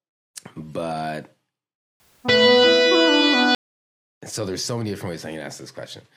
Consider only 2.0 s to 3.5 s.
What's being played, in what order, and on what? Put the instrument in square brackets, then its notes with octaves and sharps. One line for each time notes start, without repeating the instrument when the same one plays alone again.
[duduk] B3
[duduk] A3 [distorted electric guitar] B4
[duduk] B3
E4
F#4
E4
D4
D4
B3